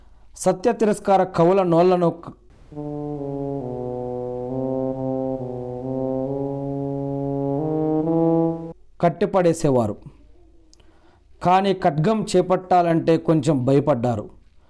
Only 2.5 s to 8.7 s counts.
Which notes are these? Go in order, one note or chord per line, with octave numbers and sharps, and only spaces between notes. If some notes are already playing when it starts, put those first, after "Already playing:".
D3
C#3
B2
C3
C3
B2
C3
C#3
D#3
E3